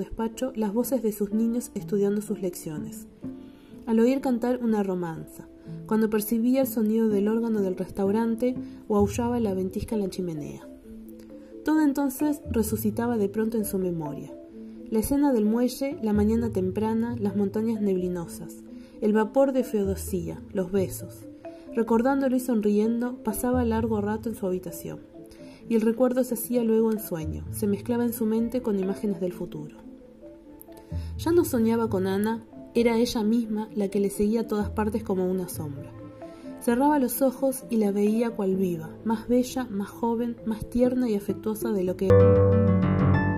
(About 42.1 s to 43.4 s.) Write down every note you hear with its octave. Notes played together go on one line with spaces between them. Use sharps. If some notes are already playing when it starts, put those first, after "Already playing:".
Already playing: G2 F#3 B4 D5
A3
G2
A3
F#3
G1
F#1
A5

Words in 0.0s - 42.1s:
despacho las voces de sus niños estudiando sus lecciones. Al oír cantar una romanza, cuando percibía el sonido del órgano del restaurante o aullaba la ventisca en la chimenea. Todo entonces resucitaba de pronto en su memoria. La escena del muelle, la mañana temprana, las montañas neblinosas, el vapor de Feodosía, los besos, Recordándolo y sonriendo, pasaba largo rato en su habitación, y el recuerdo se hacía luego en sueño, se mezclaba en su mente con imágenes del futuro. Ya no soñaba con Ana, era ella misma la que le seguía a todas partes como una sombra. Cerraba los ojos y la veía cual viva, más bella, más joven, más tierna y afectuosa de lo que